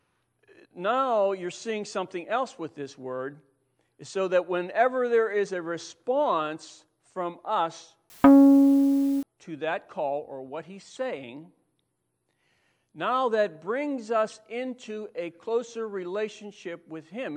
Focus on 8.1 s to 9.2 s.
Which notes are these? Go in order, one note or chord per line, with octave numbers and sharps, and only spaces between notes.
C#4